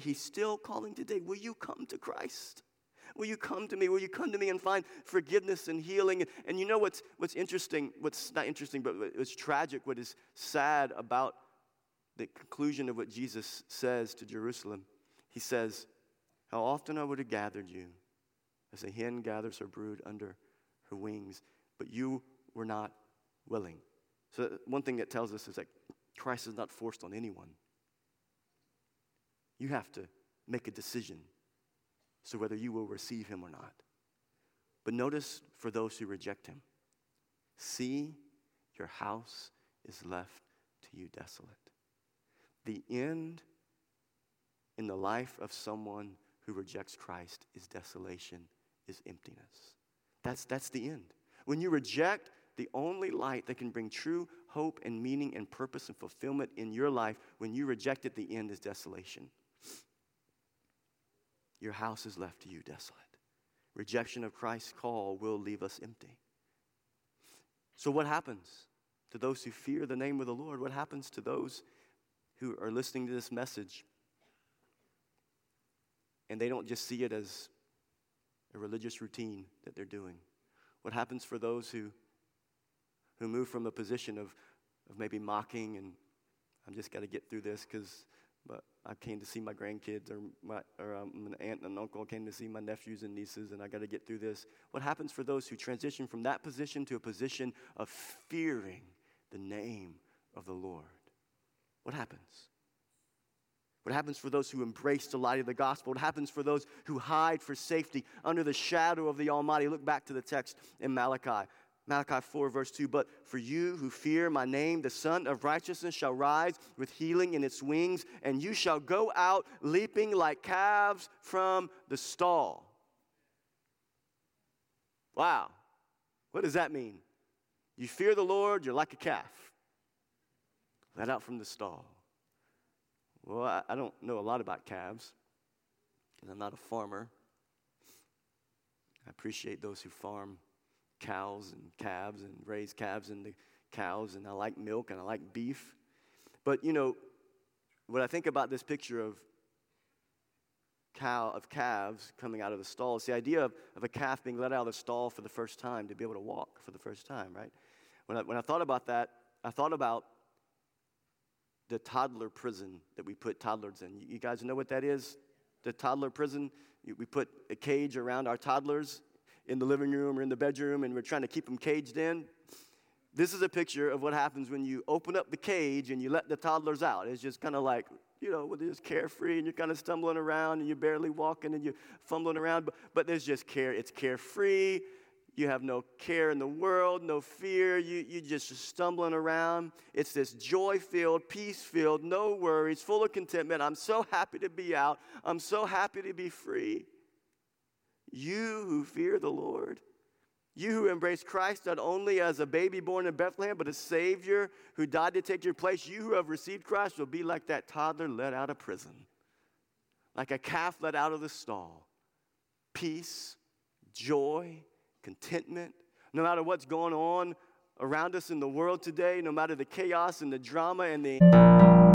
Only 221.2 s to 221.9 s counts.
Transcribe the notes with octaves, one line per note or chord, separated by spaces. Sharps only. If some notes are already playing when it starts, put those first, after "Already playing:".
Already playing: F3 D5
A#1
G3